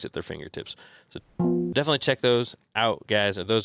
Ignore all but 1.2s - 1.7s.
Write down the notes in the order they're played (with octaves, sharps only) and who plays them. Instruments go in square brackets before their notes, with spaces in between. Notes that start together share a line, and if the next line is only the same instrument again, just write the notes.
[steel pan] F3 B3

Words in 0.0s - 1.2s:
at their fingertips. So